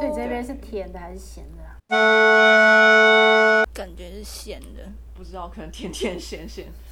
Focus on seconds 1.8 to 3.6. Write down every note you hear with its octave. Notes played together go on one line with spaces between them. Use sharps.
A3 F#5